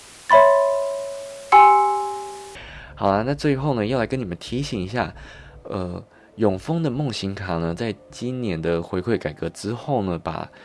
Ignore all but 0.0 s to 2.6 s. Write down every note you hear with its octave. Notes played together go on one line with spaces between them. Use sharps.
C#5 E5 B5 C6 A6
G4 G5 G#5 C6 E6 C#7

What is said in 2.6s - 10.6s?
好啦，那最后呢要来跟你们提醒一下，呃。永丰的梦行卡呢，在今年的回馈改革之后呢，把